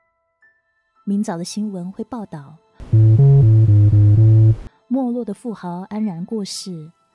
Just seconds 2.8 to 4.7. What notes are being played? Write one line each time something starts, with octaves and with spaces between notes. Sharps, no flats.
A2
C#3
A2
G#2
G#2
A2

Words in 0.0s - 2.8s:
明早的新闻会报道，